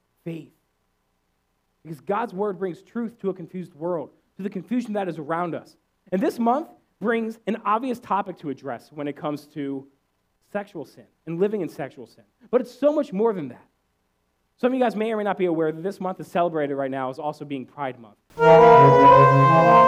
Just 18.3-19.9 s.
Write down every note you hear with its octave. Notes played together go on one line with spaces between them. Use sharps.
E3 A#4
A#3 B4
C#3
C#3
C#3 C5
C#3
E3
A#3